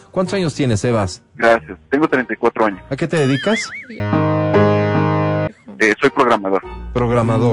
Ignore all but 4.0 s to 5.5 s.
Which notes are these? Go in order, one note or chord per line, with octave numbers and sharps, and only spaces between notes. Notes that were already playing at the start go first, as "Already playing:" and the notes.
Already playing: G#2
D#3
G#2 G#4
D#3